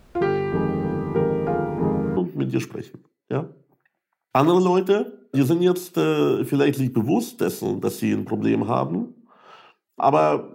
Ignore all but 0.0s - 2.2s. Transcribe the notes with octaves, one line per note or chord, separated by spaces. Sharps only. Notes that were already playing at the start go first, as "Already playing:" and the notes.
F4
G1 G4
F2 D#3 G#3
G1
F2 D#3 G#3 G4 A#4
G1 F4 G#4
F2 D#3 G#3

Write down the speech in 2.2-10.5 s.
und mit dir sprechen. Ja? Andere Leute, die sind jetzt äh, vielleicht nicht bewusst dessen, dass sie ein Problem haben, aber